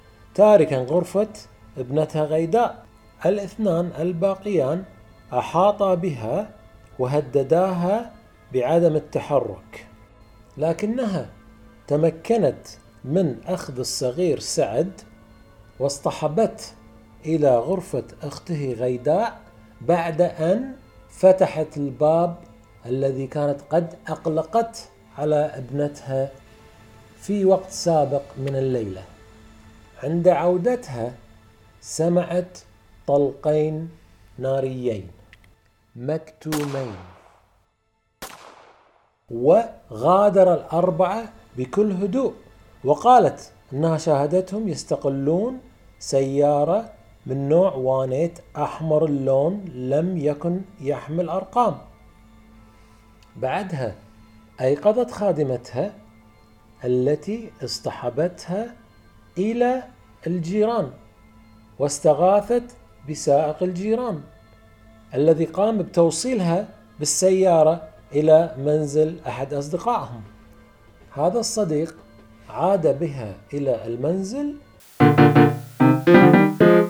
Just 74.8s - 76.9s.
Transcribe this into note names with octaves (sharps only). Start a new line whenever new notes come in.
A#2 D3
A#2 D3
A#2 D3
C3 D#3
F3
G3
D3 F3
D#3 G3
F3 G#3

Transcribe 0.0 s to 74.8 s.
تاركا غرفة ابنتها غيداء. الاثنان الباقيان أحاطا بها وهدداها بعدم التحرك. لكنها تمكنت من أخذ الصغير سعد واصطحبته إلى غرفة أخته غيداء بعد أن فتحت الباب الذي كانت قد أقلقت على ابنتها في وقت سابق من الليلة. عند عودتها سمعت طلقين ناريين مكتومين. وغادر الأربعة بكل هدوء. وقالت أنها شاهدتهم يستقلون سيارة من نوع وانيت أحمر اللون لم يكن يحمل أرقام. بعدها أيقظت خادمتها التي اصطحبتها إلى الجيران واستغاثت بسائق الجيران الذي قام بتوصيلها بالسيارة إلى منزل أحد أصدقائهم. هذا الصديق عاد بها إلى المنزل